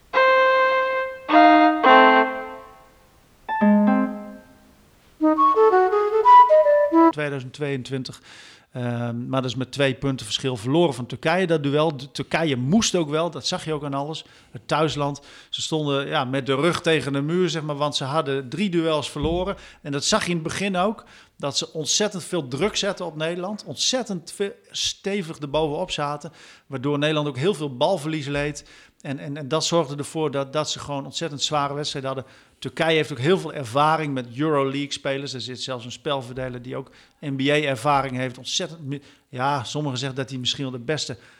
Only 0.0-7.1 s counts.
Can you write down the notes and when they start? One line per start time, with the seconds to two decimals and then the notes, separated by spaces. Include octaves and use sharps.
0.14 C5
1.29 D#4 F5
1.84 A3 C4
3.49 A5
3.61 G#3
3.87 C4
5.21 D#4
5.37 C#6
5.56 A4
5.71 F#4
5.91 G#4
6.12 A4
6.24 B5
6.50 D#5
6.64 D5
6.91 E4